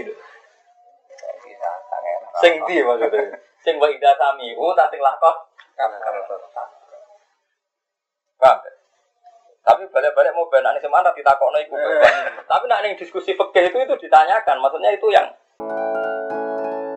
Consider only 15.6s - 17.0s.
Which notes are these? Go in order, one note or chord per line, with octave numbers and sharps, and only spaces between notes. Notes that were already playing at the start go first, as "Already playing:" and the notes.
Already playing: E3 A3 C#4
F#5
G5
F5
F#5
E3 A3 C#4 G#5
A5
G#5
A5